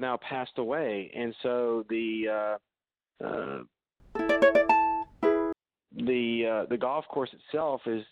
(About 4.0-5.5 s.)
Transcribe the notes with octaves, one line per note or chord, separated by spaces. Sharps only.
E4 A4
D5
C#5
D5
A5
E4 G#4 B4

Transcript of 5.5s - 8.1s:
the uh, the golf course itself is